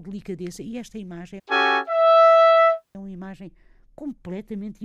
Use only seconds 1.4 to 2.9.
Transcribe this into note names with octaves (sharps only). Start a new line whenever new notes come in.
C#4 F#4 G4 A4 G#5
E5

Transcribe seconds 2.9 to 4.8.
é uma imagem completamente